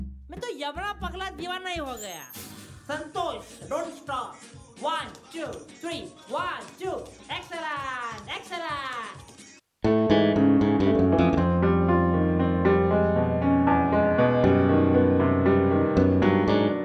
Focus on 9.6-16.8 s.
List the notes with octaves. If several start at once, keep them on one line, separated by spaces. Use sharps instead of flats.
A2 A3
G#2 E3
G#2 C#3
G#2 C#3
G2
A3
G2
F#2
E3
F2
E2
F2 C4
G3
F4
D#3
C4
G3
G#3
B2
C#4
E2
G#3
B2
F#2 G3
D#3
B3
C3
G3
D#3
F#2 B3
G2 F#3
G#2 D4